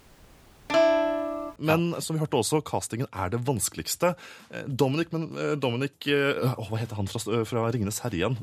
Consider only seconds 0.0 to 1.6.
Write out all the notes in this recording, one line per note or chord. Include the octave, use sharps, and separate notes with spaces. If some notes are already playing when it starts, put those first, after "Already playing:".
D4 E4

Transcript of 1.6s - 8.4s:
Men som vi hørte også, castingen er det vanskeligste. Eh, Dominic, men, eh, Dominic eh, åh, Hva heter han fra, fra Ringenes herre igjen?